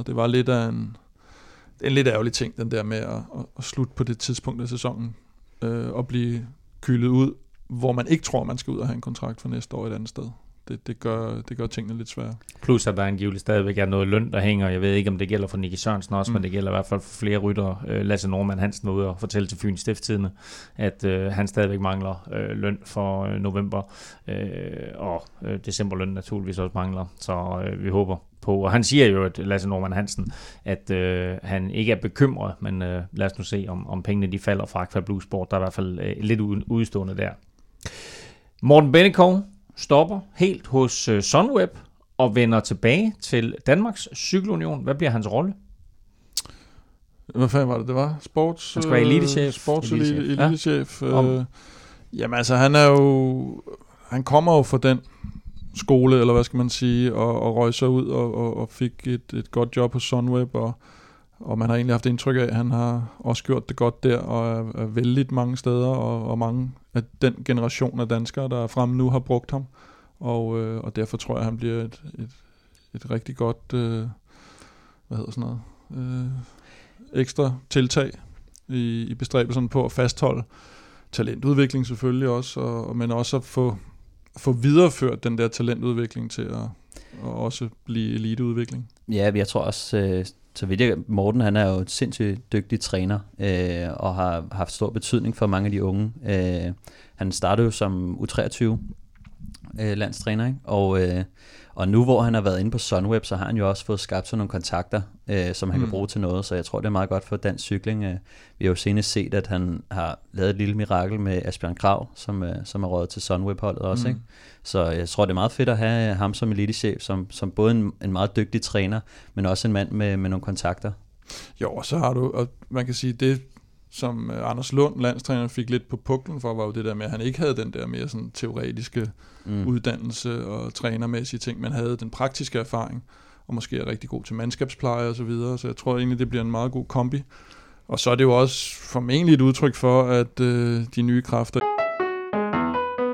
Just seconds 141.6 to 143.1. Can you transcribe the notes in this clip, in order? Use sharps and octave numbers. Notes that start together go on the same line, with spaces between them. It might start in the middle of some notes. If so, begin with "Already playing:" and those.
G#4
E5
F#4
G#3
E2
B4
B3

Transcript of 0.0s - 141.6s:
Det var lidt af en, en lidt ærgerlig ting, den der med at, at, slutte på det tidspunkt af sæsonen, øh, og blive kylet ud, hvor man ikke tror, man skal ud og have en kontrakt for næste år et andet sted. Det, det, gør, det gør tingene lidt svære. Plus at der angiveligt stadigvæk er noget løn, der hænger. Jeg ved ikke, om det gælder for Nicky Sørensen også, mm. men det gælder i hvert fald for flere ryttere. Øh, Lasse Norman Hansen ude og fortælle til Fyns Stifttidene, at øh, han stadigvæk mangler øh, løn for øh, november, øh, og øh, decemberløn naturligvis også mangler. Så øh, vi håber på, og han siger jo, at Lasse Norman Hansen, at øh, han ikke er bekymret, men øh, lad os nu se, om, om pengene de falder fra Aqua Blue Sport. Der er i hvert fald øh, lidt ud- udstående der. Morten Bennekov stopper helt hos øh, Sunweb og vender tilbage til Danmarks Cykelunion. Hvad bliver hans rolle? Hvad fanden var det, det var? Sports... Han skal være øh, elitechef. Sports Elitechef, elitechef. ja. øh, jamen altså, han er jo... Han kommer jo fra den skole, eller hvad skal man sige, og, og røg sig ud og, og, og fik et, et godt job hos Sunweb, og, og man har egentlig haft indtryk af, at han har også gjort det godt der, og er, er vældig mange steder, og, og mange af den generation af danskere, der er fremme nu, har brugt ham, og, øh, og derfor tror jeg, at han bliver et, et, et rigtig godt, øh, hvad hedder sådan noget, øh, ekstra tiltag i, i bestræbelsen på at fastholde talentudvikling selvfølgelig også, og men også at få, få videreført den der talentudvikling til at, at også blive eliteudvikling. Ja, jeg tror også, øh, så vidt jeg, Morten han er jo en sindssygt dygtig træner, øh, og har haft stor betydning for mange af de unge. Øh, han startede jo som U23 øh, landstræner, ikke? Og, øh, og nu hvor han har været inde på Sunweb, så har han jo også fået skabt sådan nogle kontakter, øh, som han mm. Kan bruge til noget, så jeg tror, det er meget godt for dansk cykling. Øh, vi har jo senest set, at han har lavet et lille mirakel med Asbjørn Krav, som, øh, som er rådet til Sunweb-holdet også, Mm. ikke? Så jeg tror, det er meget fedt at have ham som elitechef, som, som både en, en meget dygtig træner, men også en mand med, med nogle kontakter. Jo, og så har du, og man kan sige, det som øh, Anders Lund, landstræner, fik lidt på puklen for, var jo det der med, at han ikke havde den der mere sådan teoretiske mm. uddannelse og trænermæssige ting, men havde den praktiske erfaring, og måske er rigtig god til mandskabspleje og så videre, så jeg tror egentlig, det bliver en meget god kombi. Og så er det jo også formentlig et udtryk for, at øh, de nye kræfter